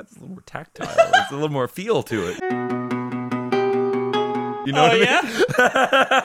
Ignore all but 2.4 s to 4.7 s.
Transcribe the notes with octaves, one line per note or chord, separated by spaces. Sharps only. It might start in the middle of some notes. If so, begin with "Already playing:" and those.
Already playing: F#4
B2
B2
B2
B2
B2
B2 G4
B2
B2
B2 G#4
B2